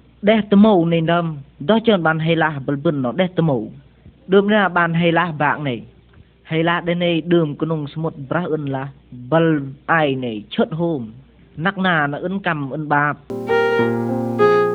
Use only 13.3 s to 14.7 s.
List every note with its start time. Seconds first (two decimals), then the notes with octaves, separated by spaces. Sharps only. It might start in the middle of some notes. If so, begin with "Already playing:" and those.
Already playing: A#2 G3 C4
13.49 G4 A#4
13.79 A#2
14.09 C4
14.39 F3 G#4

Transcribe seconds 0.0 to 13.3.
ដេះតមោនៃនំដោះជើនបានហេឡាបលបិនណដេះតមោឌឺមណាបានហេឡាបាក់នេះហេឡាដេនេះឌឺមក្នុងសមុទ្រប្រាស់អ៊ុនឡាបលអៃនេះឈុតហូមណាក់ណាណអ៊ុនកំអ៊ុនបាប